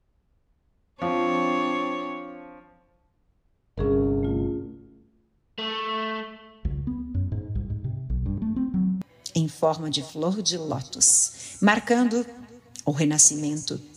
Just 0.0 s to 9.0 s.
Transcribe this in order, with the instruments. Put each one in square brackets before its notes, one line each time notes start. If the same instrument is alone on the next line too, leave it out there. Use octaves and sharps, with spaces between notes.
[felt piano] F3 [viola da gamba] C4 D4 C#5
[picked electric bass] G1 C2 [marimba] C#4 G#4 A#4
[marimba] A3 F4
[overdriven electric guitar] A3
[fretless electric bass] C#2
B3
F#2
G#2
C2
G#2
C3
B1
G2
A3
C4
F#3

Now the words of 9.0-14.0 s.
em forma de flor de lótus, marcando o renascimento,